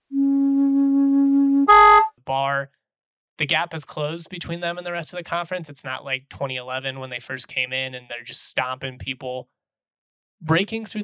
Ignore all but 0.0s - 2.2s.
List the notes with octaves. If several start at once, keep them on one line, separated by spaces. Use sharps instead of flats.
C#4
G#4 A5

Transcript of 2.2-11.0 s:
bar. The gap has closed between them and the rest of the conference. It's not like 2011 when they first came in and they're just stomping people. Breaking through